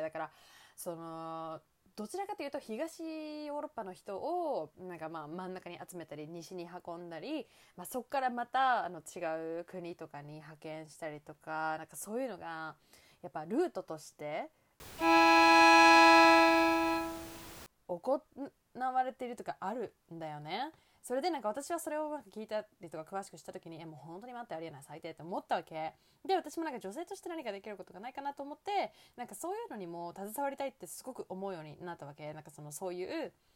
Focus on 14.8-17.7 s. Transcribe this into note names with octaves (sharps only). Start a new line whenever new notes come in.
E4 G#5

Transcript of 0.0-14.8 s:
だからそのどちらかというと東ヨーロッパの人をなんかまあ真ん中に集めたり西に運んだり、まあ、そこからまたあの違う国とかに派遣したりとかなんかそういうのがやっぱルートとして